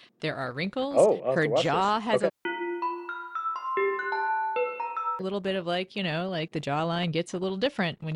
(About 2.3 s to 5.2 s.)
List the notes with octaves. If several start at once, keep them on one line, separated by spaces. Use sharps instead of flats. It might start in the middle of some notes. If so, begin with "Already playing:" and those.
F4
B5
F6
E6
C6
G4
F#6
A5
B4
A#5
E6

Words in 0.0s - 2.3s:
there are wrinkles Oh, her jaw has Okay.